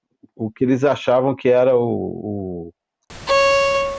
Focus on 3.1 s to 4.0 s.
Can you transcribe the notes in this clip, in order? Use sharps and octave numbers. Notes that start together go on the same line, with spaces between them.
C#5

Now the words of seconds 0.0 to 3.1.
o que eles achavam que era o, o,